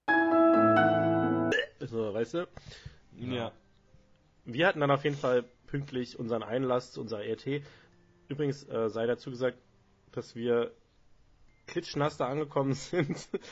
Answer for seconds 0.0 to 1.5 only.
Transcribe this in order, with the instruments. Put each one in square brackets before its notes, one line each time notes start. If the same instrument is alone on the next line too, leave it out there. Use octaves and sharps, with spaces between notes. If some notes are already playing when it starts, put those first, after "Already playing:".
[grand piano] E4 G#5 G#6
E4 E5 E6
A2 E5 E6
E3 F#5 F#6
E4
B3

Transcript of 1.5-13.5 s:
so, weißt du? Ja. Wir hatten dann auf jeden Fall pünktlich unseren Einlass zu unserer ERT. Übrigens äh, sei dazu gesagt, dass wir klitschnass da angekommen sind,